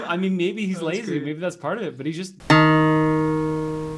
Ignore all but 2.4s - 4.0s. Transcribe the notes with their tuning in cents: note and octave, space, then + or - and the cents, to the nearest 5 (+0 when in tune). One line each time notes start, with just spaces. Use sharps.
D#3 +5